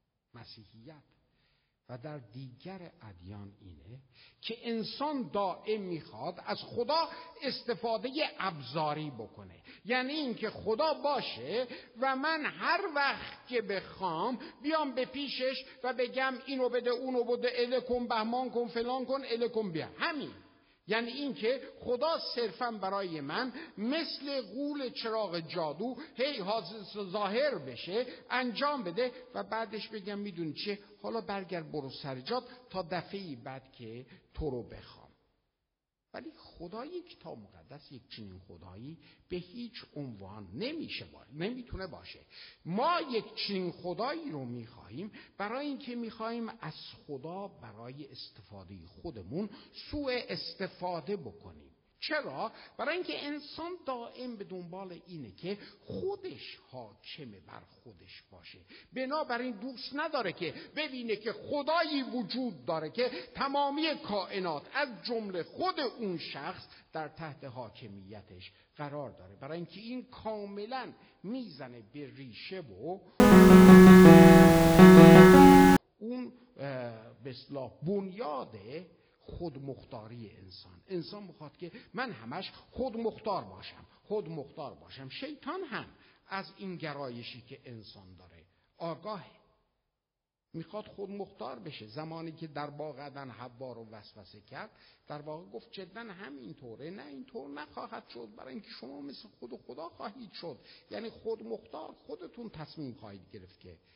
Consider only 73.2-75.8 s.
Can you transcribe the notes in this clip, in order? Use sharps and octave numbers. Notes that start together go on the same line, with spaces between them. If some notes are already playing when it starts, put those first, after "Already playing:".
Already playing: G#3 B3
F#3
F#3
F#3
F#3
E3
F#3
E3
F#3
C#4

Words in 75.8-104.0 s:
اون به اصلاح بنیاد خودمختاری انسان. انسان می‌خواد که من همش خودمختار باشم خودمختار باشم. شیطان هم از این گرایشی که انسان داره آگاهه. می‌خواد خود مختار بشه. زمانی که در باغ عدن حوا رو وسوسه کرد در واقع گفت جدا همینطوره. نه اینطور نخواهد شد برای اینکه شما مثل خود خدا خواهید شد. یعنی خود مختار خودتون تصمیم خواهید گرفت که